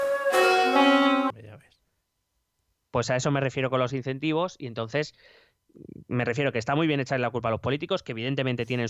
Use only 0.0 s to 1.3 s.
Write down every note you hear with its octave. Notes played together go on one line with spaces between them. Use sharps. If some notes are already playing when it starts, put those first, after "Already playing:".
Already playing: C#5
F#4 C5
A#4
C4
C#4